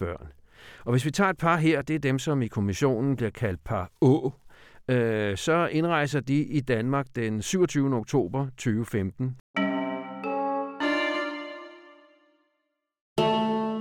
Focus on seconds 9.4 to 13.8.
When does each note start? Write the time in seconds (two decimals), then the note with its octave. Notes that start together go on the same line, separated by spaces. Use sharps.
9.56 C3 G3 C#4
10.24 C#4 A4
10.80 D4 D#4 F4 D5
13.18 A3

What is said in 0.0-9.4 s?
børn. Og hvis vi tager et par her, det er dem, som i kommissionen bliver kaldt par Å, øh, så indrejser de i Danmark den 27. oktober 2015,